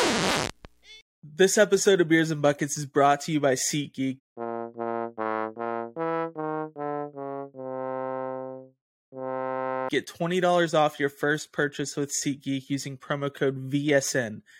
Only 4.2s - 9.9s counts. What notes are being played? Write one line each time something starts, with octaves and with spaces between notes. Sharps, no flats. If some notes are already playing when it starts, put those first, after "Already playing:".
A#2
A#2
A2
A#2
E3
D#3
D3
C#3
C3
C3